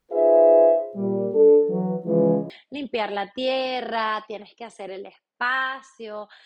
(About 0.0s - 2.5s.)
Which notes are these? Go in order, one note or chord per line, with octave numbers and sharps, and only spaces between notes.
D#4 F4 G#4 B4 C5 E5
A#2 G3
D4 A4
E3 F#3
C#3 E3 F3 G#3